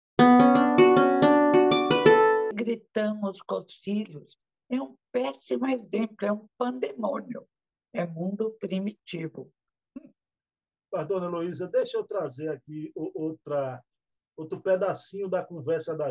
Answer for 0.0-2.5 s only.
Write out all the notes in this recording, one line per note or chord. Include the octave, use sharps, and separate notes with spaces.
B3
C#4
D4
F#4
C#4
D4
F#4
D6
B4
A4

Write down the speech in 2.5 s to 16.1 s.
gritamos com os filhos? É um péssimo exemplo, é um pandemônio, é mundo primitivo. Mas, dona Luísa, deixa eu trazer aqui outra, outro pedacinho da conversa da